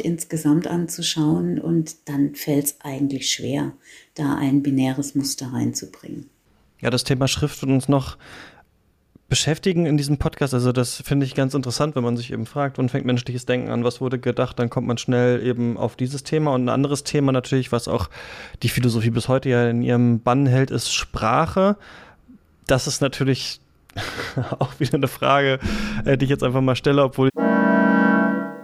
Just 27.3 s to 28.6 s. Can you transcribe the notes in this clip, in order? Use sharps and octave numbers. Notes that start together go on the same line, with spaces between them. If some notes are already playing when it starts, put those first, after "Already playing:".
D#3 E3 G3 A3 C#4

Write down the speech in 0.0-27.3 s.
insgesamt anzuschauen und dann fällt es eigentlich schwer, da ein binäres Muster reinzubringen. Ja, das Thema Schrift wird uns noch beschäftigen in diesem Podcast. Also das finde ich ganz interessant, wenn man sich eben fragt, wann fängt menschliches Denken an, was wurde gedacht, dann kommt man schnell eben auf dieses Thema. Und ein anderes Thema natürlich, was auch die Philosophie bis heute ja in ihrem Bann hält, ist Sprache. Das ist natürlich auch wieder eine Frage, äh, die ich jetzt einfach mal stelle, obwohl